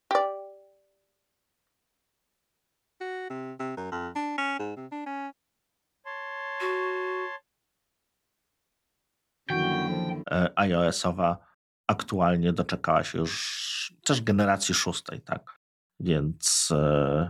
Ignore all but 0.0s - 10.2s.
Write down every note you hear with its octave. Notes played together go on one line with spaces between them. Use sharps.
G4 D5
F#4
C3
C3
F#2
F2
D4
C#4
G#2
C3
D4
C#4
C#5 A5 C6
F#4
F#2 D3 D#3 F3 A#3 E4 F#4 G5
F3 A4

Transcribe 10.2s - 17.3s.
iOS-owa aktualnie doczekała się już też generacji szóstej, tak? Więc